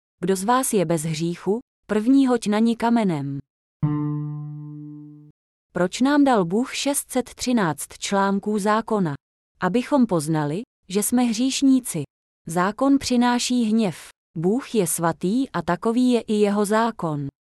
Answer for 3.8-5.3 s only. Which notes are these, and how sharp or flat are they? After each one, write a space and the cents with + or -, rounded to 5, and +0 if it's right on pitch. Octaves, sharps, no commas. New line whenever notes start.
D3 +20